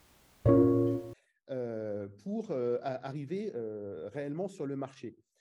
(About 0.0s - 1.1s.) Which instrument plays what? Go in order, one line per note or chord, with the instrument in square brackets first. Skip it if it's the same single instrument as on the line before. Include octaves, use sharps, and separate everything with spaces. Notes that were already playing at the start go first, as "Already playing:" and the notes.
[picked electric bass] A#2 C#4 [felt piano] F4 A#4 C#5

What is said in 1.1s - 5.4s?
euh, pour euh, arriver euh, réellement sur le marché.